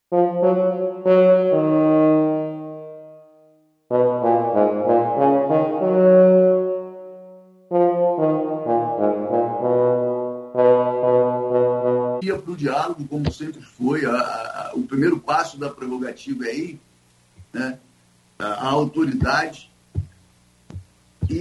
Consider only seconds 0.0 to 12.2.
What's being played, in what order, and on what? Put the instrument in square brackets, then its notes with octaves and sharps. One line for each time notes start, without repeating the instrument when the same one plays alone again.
[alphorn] F3
F#3
F#3
D#3
B2
A#2
G#2
A#2
C#3
D#3
F#3
F3
D#3
A#2
G#2
A#2
B2
B2
B2
B2
B2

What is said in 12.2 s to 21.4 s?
ia para o diálogo, como sempre foi, a, a, o primeiro passo da prerrogativa é ir, né? a autoridade, e